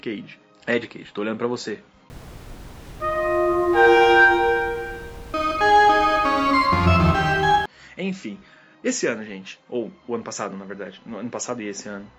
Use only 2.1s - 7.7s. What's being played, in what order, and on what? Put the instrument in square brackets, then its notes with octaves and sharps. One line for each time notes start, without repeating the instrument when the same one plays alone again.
[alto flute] F4 [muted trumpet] D#5
[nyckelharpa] A#4 [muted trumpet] G5
[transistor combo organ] D#4
G#4
D#4
C#4
C6
F2
E5
D#2
G4
G#5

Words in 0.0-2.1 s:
Cage. É de Cage, tô olhando pra você.